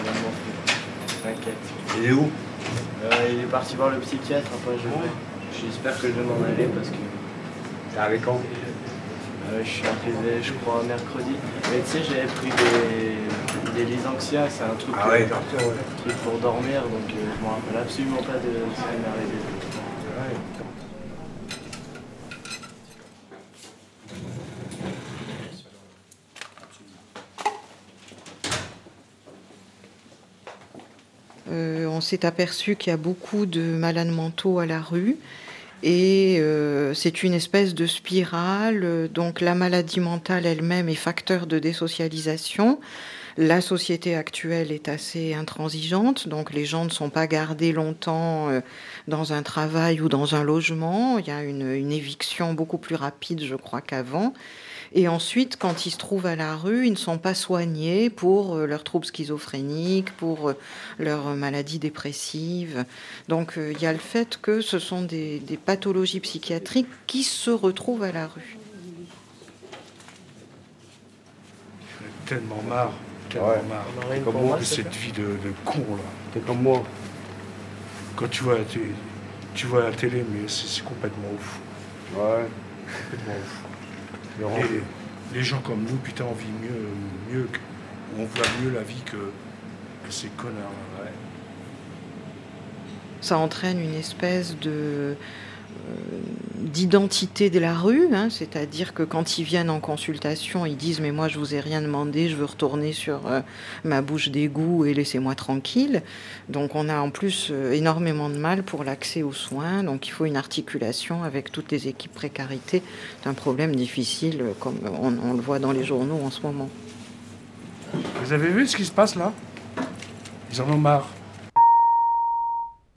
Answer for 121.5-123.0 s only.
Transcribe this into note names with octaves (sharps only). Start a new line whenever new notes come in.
A#5